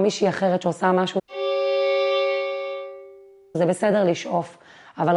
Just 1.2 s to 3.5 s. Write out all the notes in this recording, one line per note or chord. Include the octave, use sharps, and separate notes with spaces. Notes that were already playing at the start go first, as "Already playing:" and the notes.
G4 C#5